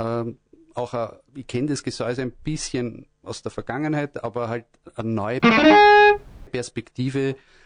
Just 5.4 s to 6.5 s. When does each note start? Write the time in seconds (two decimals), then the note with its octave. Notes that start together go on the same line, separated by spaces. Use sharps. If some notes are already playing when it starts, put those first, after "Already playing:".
5.44 A#3
5.51 A3
5.57 D4
5.64 D#4
5.70 G#4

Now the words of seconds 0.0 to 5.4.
Äh, auch, a, ich kenne das Gesäuse ein bisschen aus der Vergangenheit, aber halt eine neue